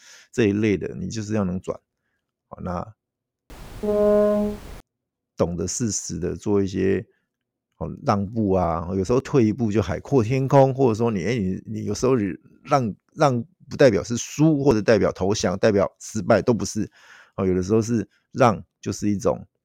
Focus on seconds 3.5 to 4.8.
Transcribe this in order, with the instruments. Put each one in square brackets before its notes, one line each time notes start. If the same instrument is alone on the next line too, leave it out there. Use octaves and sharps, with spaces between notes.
[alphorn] G#3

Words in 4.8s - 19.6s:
懂得适时的做一些哦让步啊，有时候退一步就海阔天空，或者说你哎你你有时候让让不代表是输，或者代表投降，代表失败都不是，哦，有的时候是让就是一种